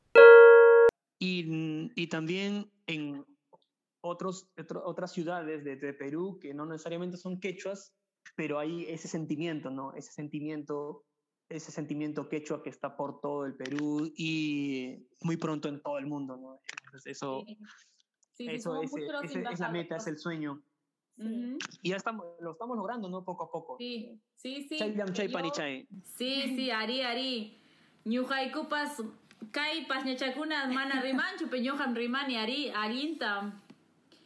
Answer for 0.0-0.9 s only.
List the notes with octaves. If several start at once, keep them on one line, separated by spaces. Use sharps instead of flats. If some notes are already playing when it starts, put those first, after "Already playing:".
A#4 C#5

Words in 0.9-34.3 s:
y, y también en otros, otro, otras ciudades de, de, Perú que no necesariamente son quechuas, pero hay ese sentimiento, ¿no? Ese sentimiento, ese sentimiento quechua que está por todo el Perú y muy pronto en todo el mundo, ¿no? Entonces eso... Sí. Sí, Eso es, ese, es la meta, es el sueño. Sí. Y ya estamos, lo estamos logrando, ¿no? Poco a poco. Sí, sí, sí. Chay, chay, pani, chay. Sí, sí, Ari, Ari. Ñuhay kupas, kai pasñachakuna mana rimanchu, peñojan rimani, Ari, alinta.